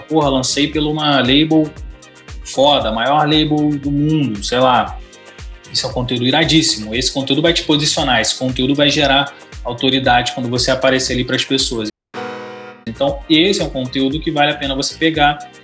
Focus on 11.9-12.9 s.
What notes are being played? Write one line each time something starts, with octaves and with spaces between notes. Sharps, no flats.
G#2 B2 A#4 B4 F#5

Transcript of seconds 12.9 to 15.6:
Então, esse é um conteúdo que vale a pena você pegar